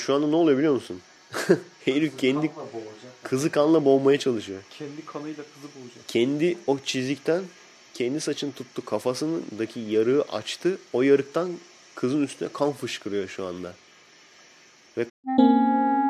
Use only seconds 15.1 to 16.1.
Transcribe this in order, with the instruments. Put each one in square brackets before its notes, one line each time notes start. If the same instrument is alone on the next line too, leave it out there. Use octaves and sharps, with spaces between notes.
[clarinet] C4
[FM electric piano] A#3 C4 [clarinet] C#4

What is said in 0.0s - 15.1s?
şu anda ne oluyor biliyor musun? Herif kendi kızı kanla boğmaya çalışıyor. kendi kanıyla kızı boğacak. Kendi o çizikten kendi saçını tuttu. Kafasındaki yarığı açtı. O yarıktan kızın üstüne kan fışkırıyor şu anda. Ve